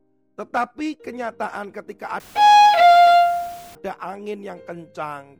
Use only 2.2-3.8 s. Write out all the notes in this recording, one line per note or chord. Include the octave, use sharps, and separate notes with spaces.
G#5
F5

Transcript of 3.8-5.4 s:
ada angin yang kencang,